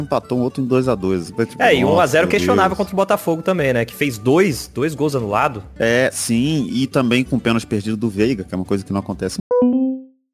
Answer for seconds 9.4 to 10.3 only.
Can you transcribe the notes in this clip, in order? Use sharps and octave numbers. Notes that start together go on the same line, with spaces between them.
B4
B3
C4